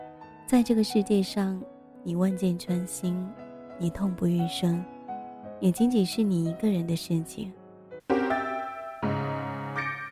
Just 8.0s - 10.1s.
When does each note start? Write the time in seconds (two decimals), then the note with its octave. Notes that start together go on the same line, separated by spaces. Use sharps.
8.10 C4 C#4 F#4 G4 A#4
8.30 E5 G5 E6 A6
9.03 G#2 C#3 G#3
9.76 D6 G6 A6 A#6 C#7 D7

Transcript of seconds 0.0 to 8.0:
在这个世界上，你万箭穿心，你痛不欲生。也仅仅是你一个人的事情，